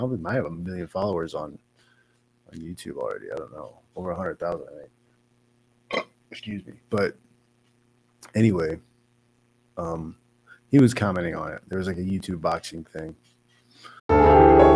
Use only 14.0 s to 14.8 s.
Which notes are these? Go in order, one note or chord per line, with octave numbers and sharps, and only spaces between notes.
D2 A4
G#4
D2
G4
E3
G#4
C#5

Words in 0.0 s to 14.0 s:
might have a million followers on on YouTube already. I don't know, over a hundred thousand. I think. Excuse me, but anyway, um, he was commenting on it. There was like a YouTube boxing thing.